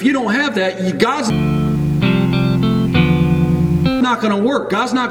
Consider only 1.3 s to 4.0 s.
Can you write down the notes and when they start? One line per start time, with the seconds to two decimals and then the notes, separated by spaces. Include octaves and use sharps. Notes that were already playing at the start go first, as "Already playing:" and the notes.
Already playing: D2 D3 F3 A3
2.02 C2 C3 F3 G3
2.33 G3
2.63 A3
2.94 E2 D3 F3 B3
3.86 C4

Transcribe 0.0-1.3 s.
you don't have that, God's